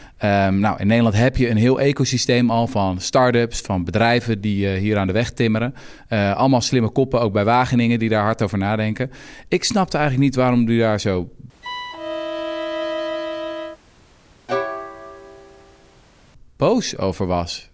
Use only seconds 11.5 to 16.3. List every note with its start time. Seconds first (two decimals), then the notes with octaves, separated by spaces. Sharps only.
11.64 B5
11.96 E4 D#5
14.49 E4 G4 C#5 E5 F#5 G5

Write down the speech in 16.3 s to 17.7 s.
boos over was.